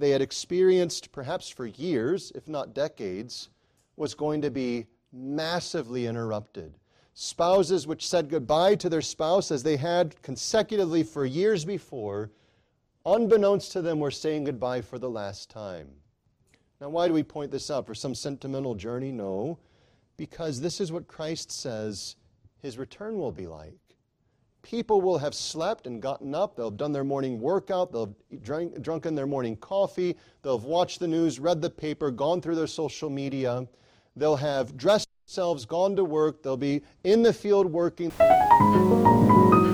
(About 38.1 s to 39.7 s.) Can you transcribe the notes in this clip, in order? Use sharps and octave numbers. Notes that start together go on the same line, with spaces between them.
E5
F#5
G#5
A#5
G#2 B5
F#3
A#3
A#1 A#5
G#2
B5
F#3
E3 D#6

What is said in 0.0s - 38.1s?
they had experienced perhaps for years, if not decades, was going to be massively interrupted. Spouses which said goodbye to their spouse as they had consecutively for years before, unbeknownst to them, were saying goodbye for the last time. Now, why do we point this out? For some sentimental journey? No because this is what Christ says his return will be like. People will have slept and gotten up. They'll have done their morning workout. They'll have drink, drunken their morning coffee. They'll have watched the news, read the paper, gone through their social media. They'll have dressed themselves, gone to work. They'll be in the field working.